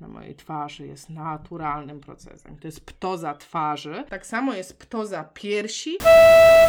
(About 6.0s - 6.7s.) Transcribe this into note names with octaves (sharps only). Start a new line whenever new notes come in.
E5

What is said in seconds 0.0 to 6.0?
na mojej twarzy jest naturalnym procesem. To jest ptoza twarzy, tak samo jest ptoza piersi,